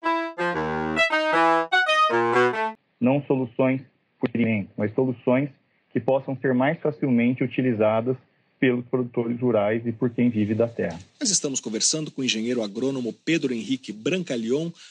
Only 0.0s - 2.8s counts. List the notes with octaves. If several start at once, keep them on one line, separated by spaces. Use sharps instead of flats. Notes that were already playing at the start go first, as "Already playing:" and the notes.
E4
F3
D#2
E5
D#4
E3
F#5
D#5
A#2
B2
A3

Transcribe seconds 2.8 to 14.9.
não soluções por experimento, mas soluções que possam ser mais facilmente utilizadas pelos produtores rurais e por quem vive da terra. Nós estamos conversando com o engenheiro agrônomo Pedro Henrique Brancalion,